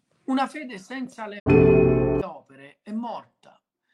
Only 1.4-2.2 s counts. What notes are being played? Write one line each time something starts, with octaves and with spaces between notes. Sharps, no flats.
A#1 C3 F#4 G4 A4 D#7